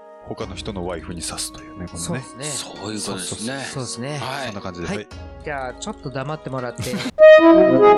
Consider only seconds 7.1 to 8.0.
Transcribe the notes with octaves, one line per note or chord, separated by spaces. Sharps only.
D#5
E4
F#3
C3
G#4